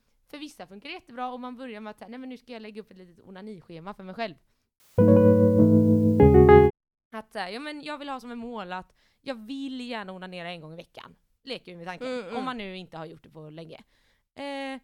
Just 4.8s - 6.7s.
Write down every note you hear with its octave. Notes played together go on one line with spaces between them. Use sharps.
G#2 F#3 A3 D#4 B4
C#5
B4
G#2 E3 A3 D#4
D#2 C#3 G#3 C#4 G#4
F#4
G#4